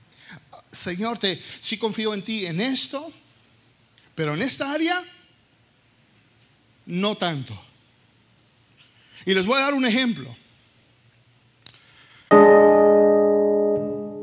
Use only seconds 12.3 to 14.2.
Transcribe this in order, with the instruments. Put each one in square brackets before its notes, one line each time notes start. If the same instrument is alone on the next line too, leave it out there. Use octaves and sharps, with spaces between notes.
[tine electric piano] G#3 D4 G#4 D#5